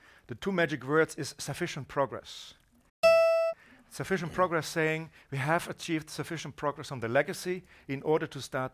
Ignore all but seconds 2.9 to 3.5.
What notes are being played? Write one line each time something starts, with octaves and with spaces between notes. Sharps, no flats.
E5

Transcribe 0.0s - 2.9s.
The two magic words is sufficient progress.